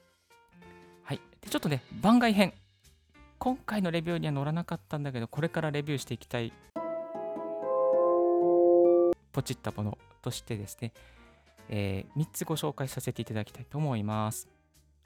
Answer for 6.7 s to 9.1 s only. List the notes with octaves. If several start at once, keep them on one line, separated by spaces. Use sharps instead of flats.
E4
G#4
E4
C5
F4
F3
D6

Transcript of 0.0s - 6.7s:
はい。で、ちょっとね、番外編。今回のレビューには載らなかったんだけど、これからレビューしていきたい